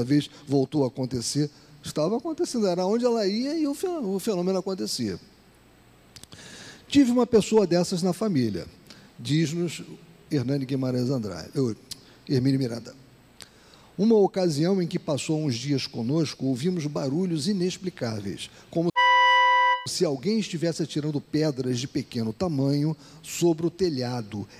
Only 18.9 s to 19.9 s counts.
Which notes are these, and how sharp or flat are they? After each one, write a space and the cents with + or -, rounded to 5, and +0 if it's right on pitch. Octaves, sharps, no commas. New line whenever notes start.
C5 +0 B5 +0